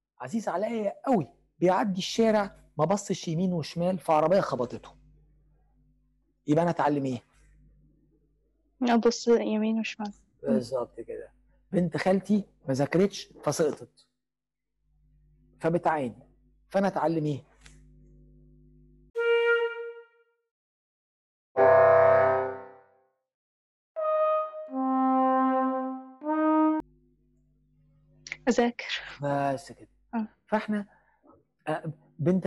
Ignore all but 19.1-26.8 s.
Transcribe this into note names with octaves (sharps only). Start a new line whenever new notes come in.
A#4
G2 C3
D#5
C4
D#4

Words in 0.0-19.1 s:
عزيز عليا قوي بيعدي الشارع ما بصش يمين وشمال فعربية خبطته. يبقى أنا أتعلم إيه؟ أبص يمين وشمال. بالظبط كده. بنت خالتي ما ذاكرتش فسقطت. فبتعاني. فأنا أتعلم إيه؟